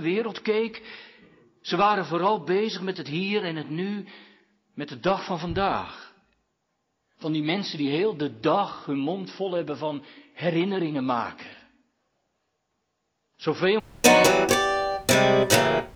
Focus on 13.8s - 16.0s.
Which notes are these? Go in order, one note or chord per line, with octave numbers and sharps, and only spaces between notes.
D3 F3 F#3 B3 D#4 F#4
E3 F#3 G3
G4 C#5 D5
C3 G3 G#3
F#2 A2 C#3 E3 A#3